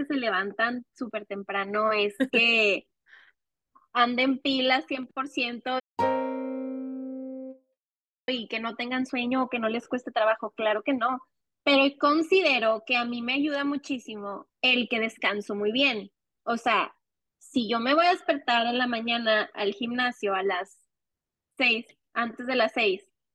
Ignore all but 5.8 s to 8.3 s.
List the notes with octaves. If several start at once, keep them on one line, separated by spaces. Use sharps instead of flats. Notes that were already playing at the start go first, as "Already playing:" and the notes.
C4 A#4 C5 C#5 D#5 A#5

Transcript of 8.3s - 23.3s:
y que no tengan sueño o que no les cueste trabajo. Claro que no. Pero considero que a mí me ayuda muchísimo el que descanso muy bien. O sea, si yo me voy a despertar en la mañana al gimnasio a las seis, antes de las seis,